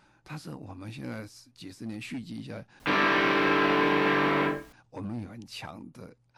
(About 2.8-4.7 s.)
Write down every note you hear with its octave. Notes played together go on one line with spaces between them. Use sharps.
D3 G3 E4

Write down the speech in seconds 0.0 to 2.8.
但是我们现在几十年蓄积下，